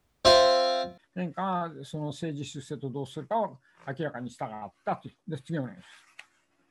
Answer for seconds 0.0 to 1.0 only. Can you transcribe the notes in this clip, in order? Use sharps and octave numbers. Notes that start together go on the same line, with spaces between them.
C4 F4 E5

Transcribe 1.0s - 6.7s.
変化がその政治出世とどうするかを明らかにしたかったと。で次お願いし